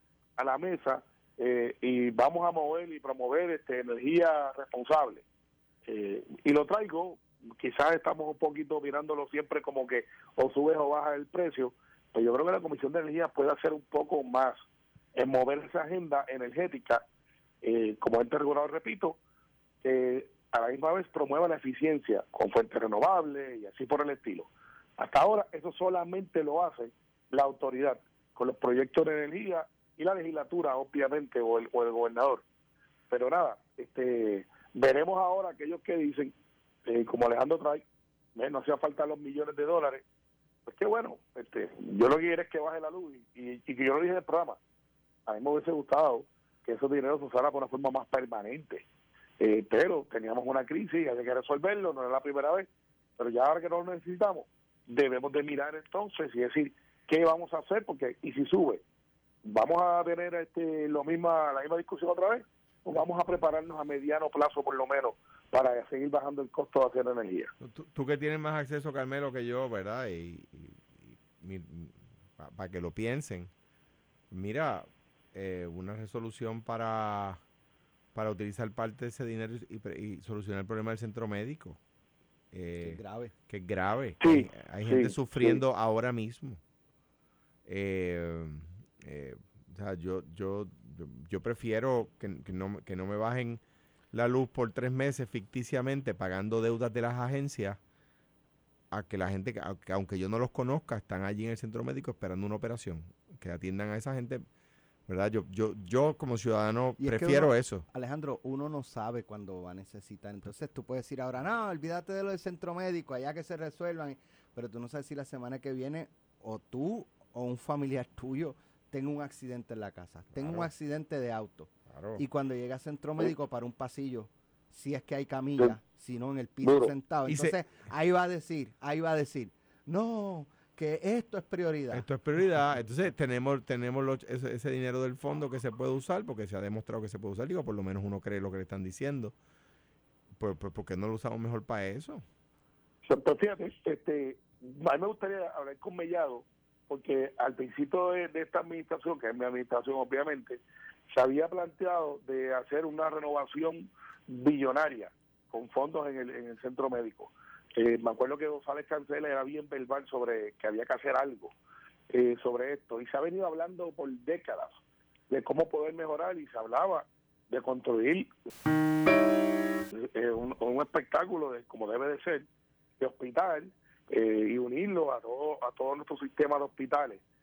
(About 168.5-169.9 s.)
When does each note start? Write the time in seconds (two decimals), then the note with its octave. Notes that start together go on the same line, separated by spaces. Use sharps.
168.66 D#3
169.06 G3 D#4 E4 C#5 D7